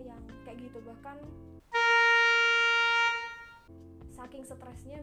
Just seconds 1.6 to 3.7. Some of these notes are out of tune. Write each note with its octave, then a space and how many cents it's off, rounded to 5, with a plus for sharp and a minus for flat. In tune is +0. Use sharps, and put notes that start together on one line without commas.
A#4 -5